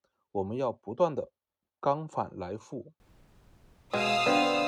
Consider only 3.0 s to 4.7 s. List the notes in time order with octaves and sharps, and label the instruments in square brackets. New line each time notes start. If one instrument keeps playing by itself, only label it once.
[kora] B2 [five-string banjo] G#3 [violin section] F5 D#6 E6
[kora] D3 C4 [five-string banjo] B3